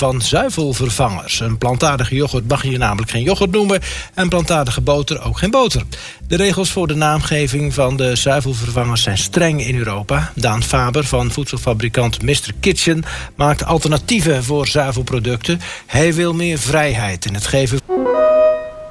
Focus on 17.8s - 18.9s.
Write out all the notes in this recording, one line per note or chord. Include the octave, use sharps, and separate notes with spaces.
F#4
C4
B4
D#5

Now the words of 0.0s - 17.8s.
van zuivelvervangers. Een plantaardige yoghurt mag je namelijk geen yoghurt noemen... en plantaardige boter ook geen boter. De regels voor de naamgeving van de zuivelvervangers zijn streng in Europa. Daan Faber van voedselfabrikant Mr. Kitchen... maakt alternatieven voor zuivelproducten. Hij wil meer vrijheid in het geven